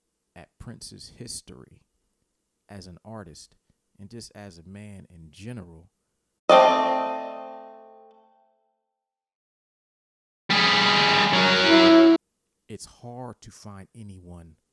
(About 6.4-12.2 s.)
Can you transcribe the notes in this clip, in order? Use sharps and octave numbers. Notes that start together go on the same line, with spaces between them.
A3 C4 D5 D#5
G3 G#4
F#3 A#4
E4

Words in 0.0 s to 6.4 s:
at Prince's history as an artist and just as a man in general,